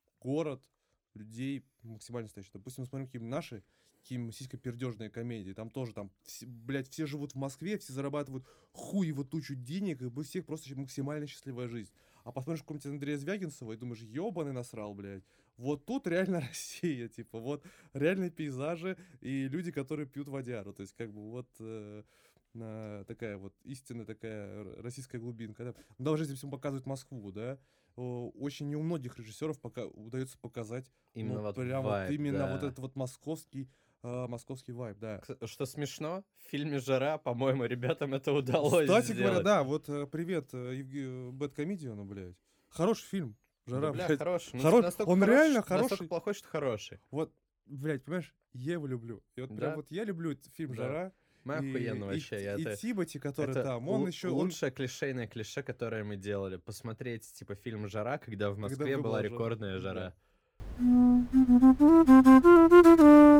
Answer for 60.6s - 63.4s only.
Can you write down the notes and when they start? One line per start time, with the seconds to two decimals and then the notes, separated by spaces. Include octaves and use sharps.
60.78 B3
61.33 C4
61.47 B3
61.61 C4
61.79 D4
61.89 E4
62.07 C4
62.25 C4
62.44 F4
62.56 E4
62.70 F4
62.84 E4
62.98 E4
63.01 D4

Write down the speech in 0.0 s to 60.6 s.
город, людей максимально настоящие. Допустим, мы смотрим какие-нибудь наши, какие-нибудь сиськопердежные комедии, там тоже там, все, блядь, все живут в Москве, все зарабатывают хуево тучу денег, и у всех просто максимально счастливая жизнь. А посмотришь какого-нибудь Андрея Звягинцева и думаешь, ебаный насрал, блядь. Вот тут реально Россия, типа, вот реальные пейзажи и люди, которые пьют водяру. То есть, как бы, вот э, на- такая вот истинная такая российская глубинка. Да? Ну, Даже если всем показывают Москву, да, очень не у многих режиссеров пока удается показать Именно ну, вот прям вайб, вот именно да. вот этот вот московский, э, московский вайб, да. Что смешно, в фильме «Жара», по-моему, ребятам это удалось Кстати говоря, сделать. да, вот э, привет э, Евге- Бэткомедиану, блядь. Хороший фильм. Да, Жара, бля, блядь. хороший. Ну, Хорош- он хороший, реально что- настолько хороший. плохой, что хороший. Вот, блядь, понимаешь, я его люблю. И вот Да. прям вот я люблю фильм Да. Мы и, охуенно и- вообще. я и это- Тимоти, который это там, он еще... Он... лучшее клишейное клише, которое мы делали. Посмотреть, типа, фильм «Жара», когда в Москве была была рекордная жара.